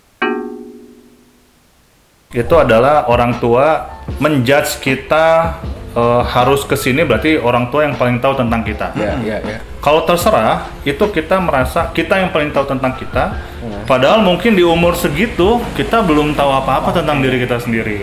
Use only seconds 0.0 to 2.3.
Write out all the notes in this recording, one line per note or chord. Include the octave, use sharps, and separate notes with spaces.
A#3 B3 D4 F4 F#4 G#4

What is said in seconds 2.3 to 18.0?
itu adalah orang tua menjudge kita eh, harus ke sini berarti orang tua yang paling tahu tentang kita Iya, iya, iya. Kalau terserah, itu kita merasa kita yang paling tahu tentang kita, Padahal mungkin di umur segitu kita belum tahu apa-apa tentang diri kita sendiri.